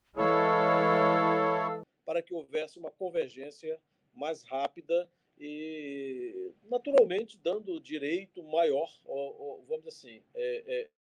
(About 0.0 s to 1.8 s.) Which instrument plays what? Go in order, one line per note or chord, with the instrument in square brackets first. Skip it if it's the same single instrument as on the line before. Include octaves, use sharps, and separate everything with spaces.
[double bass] E3 G#3 [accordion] E4 C#5 [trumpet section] A4 [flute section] F5 E6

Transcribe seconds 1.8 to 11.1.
para que houvesse uma convergência mais rápida e, naturalmente, dando direito maior, vamos dizer assim, é, é,